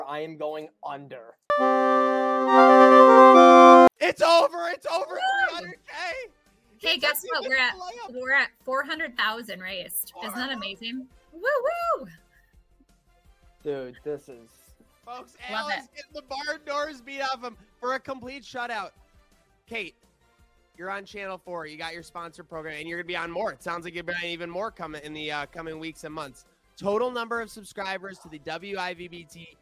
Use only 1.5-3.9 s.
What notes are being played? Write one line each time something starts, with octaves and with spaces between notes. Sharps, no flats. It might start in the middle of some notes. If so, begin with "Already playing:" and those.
Already playing: D5
C4 G4
C4 G4 A#5
F5
D5
D5
D5
C5
A#4
C5
C4 F4 D6